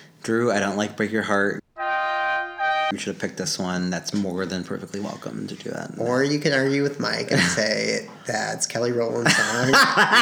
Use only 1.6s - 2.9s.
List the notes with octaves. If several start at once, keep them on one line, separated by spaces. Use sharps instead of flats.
F4 D#5 G5
D#5 G5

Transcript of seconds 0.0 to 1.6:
Drew. I don't like Break Your Heart.